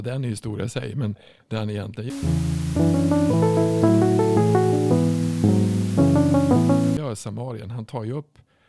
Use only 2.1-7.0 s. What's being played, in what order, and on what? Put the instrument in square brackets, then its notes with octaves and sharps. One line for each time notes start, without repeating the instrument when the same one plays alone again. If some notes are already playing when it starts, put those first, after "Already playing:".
Already playing: [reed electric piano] C#4
E2 C#3 E3
F#2 E3 D4
C#4
D4
A2 E3 B4
A4
E4
A2 F#3 E4
F#4
A4
A2 E3 G#4
F#4
D4
G#2 E3 B3
G#2 F#3
F#2 C#3 E3 C#4
D4
C#4
A2 E3 B3
C#4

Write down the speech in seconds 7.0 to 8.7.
gör, samarien, han tar ju upp